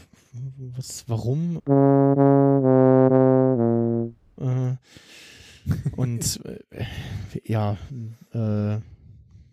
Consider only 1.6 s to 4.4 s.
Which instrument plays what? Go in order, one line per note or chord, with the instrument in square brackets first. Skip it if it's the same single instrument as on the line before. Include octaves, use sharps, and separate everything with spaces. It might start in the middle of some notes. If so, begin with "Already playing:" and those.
[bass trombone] C#3
C#3
C3
C3
A#2